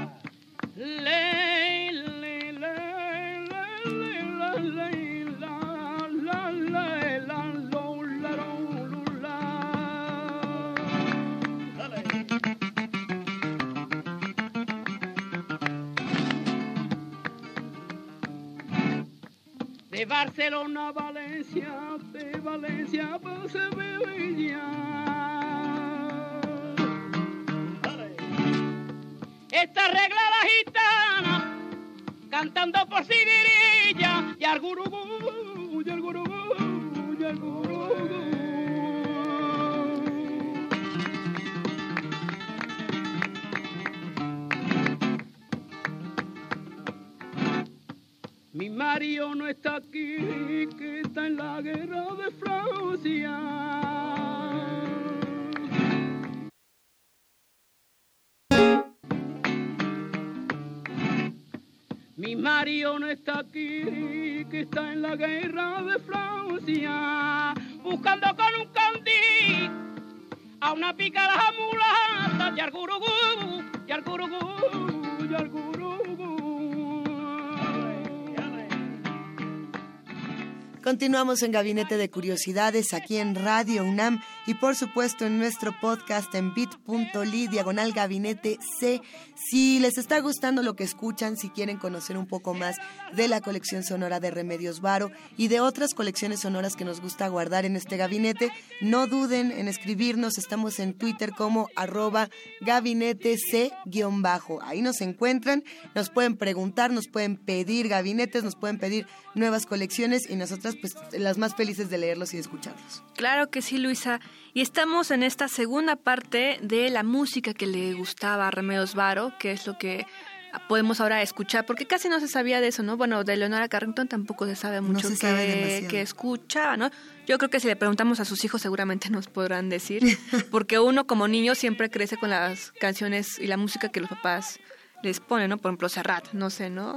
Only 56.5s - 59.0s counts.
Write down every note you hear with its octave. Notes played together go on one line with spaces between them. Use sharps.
A#3 C#4 G#4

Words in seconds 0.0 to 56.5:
de Barcelona Valencia, de Valencia Sevilla. Esta regla la gitana, cantando por Sibirilla, y al y al y al. Mario no está aquí, que está en la guerra de Francia.